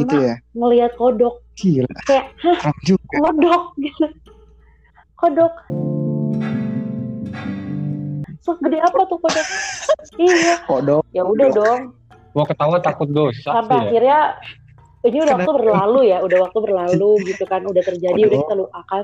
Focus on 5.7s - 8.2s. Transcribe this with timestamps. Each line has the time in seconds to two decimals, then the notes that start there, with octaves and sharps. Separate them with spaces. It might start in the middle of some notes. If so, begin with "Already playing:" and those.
Already playing: D3 F3 A3 C5
5.82 D3
6.06 A3
6.28 G3
6.53 B2
6.75 B2
6.98 B2
7.21 G2
7.45 G2
7.67 D3
7.91 D3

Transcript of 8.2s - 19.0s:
so gede apa tuh kodok iya kodok ya udah dong mau ketawa takut dosa sampai ya? akhirnya ini udah waktu berlalu ya udah waktu berlalu gitu kan udah terjadi udah kita lupakan